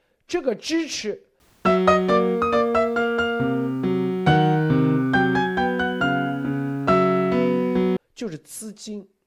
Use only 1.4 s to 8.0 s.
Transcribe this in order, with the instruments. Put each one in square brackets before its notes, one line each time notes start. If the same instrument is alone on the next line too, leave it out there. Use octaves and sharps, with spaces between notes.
[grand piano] F#3 E5 E6
D#5 D#6
A#3 D5 D6
D#6
A#3 D5 D6
E5 E6
A#3 F5 F6
F5 F6
C3
F#3
D#3 F#5 F#6
C3
F#3 G5 G6
G#5 G#6
B3 G5 G6
F#5 F#6
C#3 F5 F6
C#3
F#3 E5 E6
B3
F#3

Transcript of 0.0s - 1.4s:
这个支持